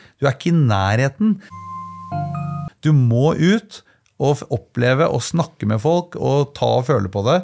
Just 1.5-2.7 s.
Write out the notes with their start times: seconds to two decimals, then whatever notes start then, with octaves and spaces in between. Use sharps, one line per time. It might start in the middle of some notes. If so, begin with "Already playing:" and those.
Already playing: G2 F3 C6
2.12 G2 D3 F3 F5
2.35 D#6